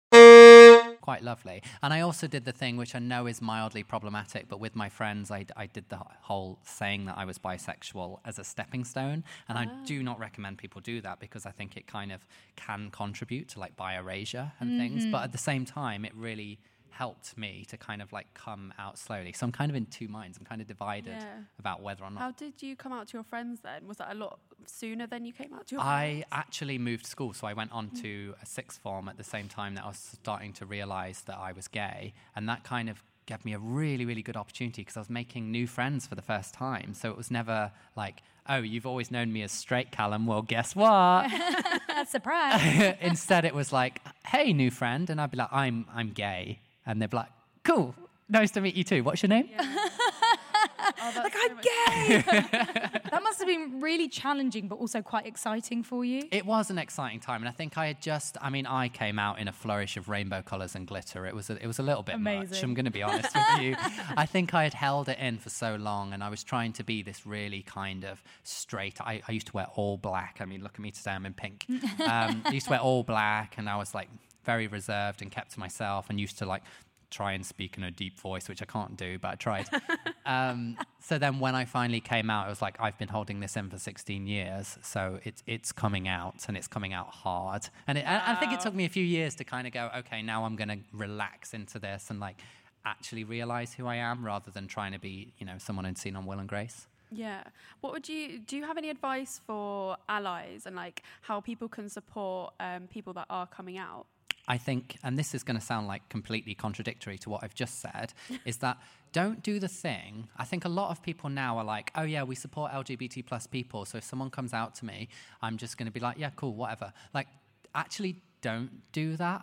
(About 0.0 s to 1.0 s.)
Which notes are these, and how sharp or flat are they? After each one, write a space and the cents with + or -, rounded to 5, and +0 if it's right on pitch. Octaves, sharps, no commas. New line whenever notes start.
A#3 +10